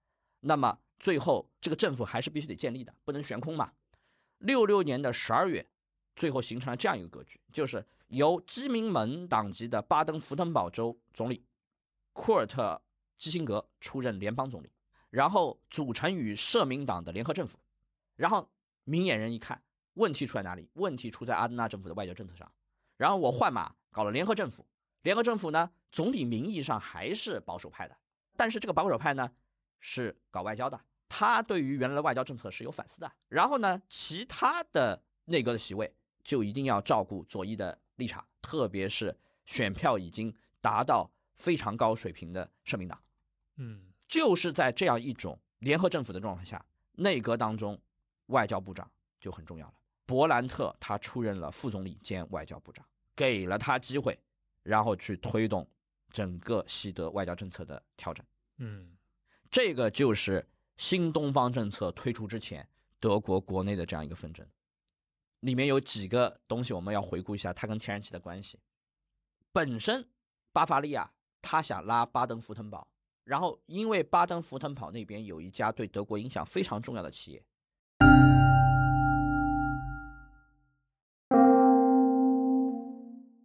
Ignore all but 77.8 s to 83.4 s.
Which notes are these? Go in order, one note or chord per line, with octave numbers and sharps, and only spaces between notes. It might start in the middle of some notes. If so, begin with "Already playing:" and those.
G1 C3 D4 G5 F6
A#3 C4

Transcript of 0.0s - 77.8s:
那么最后这个政府还是必须得建立的，不能悬空嘛。六六年的十二月，最后形成了这样一个格局，就是由基民盟党籍的巴登符腾堡州总理库尔特基辛格出任联邦总理，然后组成与社民党的联合政府。然后明眼人一看，问题出在哪里？问题出在阿登纳政府的外交政策上。然后我换马搞了联合政府，联合政府呢，总体名义上还是保守派的，但是这个保守派呢是搞外交的，他对于原来的外交政策是有反思的。然后呢，其他的内阁的席位就一定要照顾左翼的立场，特别是选票已经达到非常高水平的社民党。嗯就是在这样一种联合政府的状态下，内阁当中外交部长就很重要了。伯兰特他出任了副总理兼外交部长，给了他机会，然后去推动整个西德外交政策的调整。嗯这个就是新东方政策推出之前德国国内的这样一个纷争，里面有几个东西我们要回顾一下它跟天然气的关系。本身巴伐利亚他想拉巴登符腾堡，然后因为巴登符腾堡那边有一家对德国影响非常重要的企业，